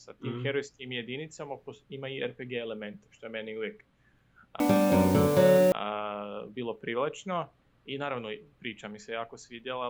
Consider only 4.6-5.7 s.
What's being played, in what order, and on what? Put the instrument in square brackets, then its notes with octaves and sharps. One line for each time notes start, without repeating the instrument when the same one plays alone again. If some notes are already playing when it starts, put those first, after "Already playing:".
Already playing: [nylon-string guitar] B3 D4
G3
F#2
D3
F#3